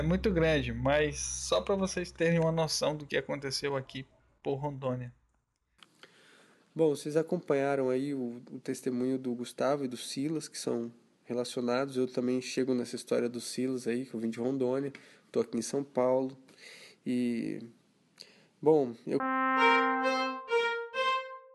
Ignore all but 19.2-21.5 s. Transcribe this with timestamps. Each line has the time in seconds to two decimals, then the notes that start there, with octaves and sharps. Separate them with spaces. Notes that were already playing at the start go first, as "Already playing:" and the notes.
Already playing: C4
19.58 A#4
20.03 C5
20.49 A#4
20.95 C5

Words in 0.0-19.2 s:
muito grande, mas só para vocês terem uma noção do que aconteceu aqui por Rondônia. Bom, vocês acompanharam aí o, o, testemunho do Gustavo e do Silas, que são relacionados. Eu também chego nessa história do Silas aí, que eu vim de Rondônia, estou aqui em São Paulo. E, bom, eu